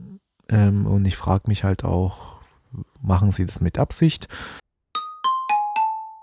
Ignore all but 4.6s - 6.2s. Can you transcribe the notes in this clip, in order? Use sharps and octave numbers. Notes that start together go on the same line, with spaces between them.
D#6
C6
G#5
A5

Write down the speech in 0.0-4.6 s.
Ähm, und ich frage mich halt auch, machen sie das mit Absicht?